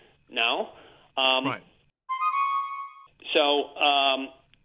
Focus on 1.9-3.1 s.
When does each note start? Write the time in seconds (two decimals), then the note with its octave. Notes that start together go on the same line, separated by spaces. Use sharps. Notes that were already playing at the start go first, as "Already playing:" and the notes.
2.09 C6
2.21 D#6
2.32 C#6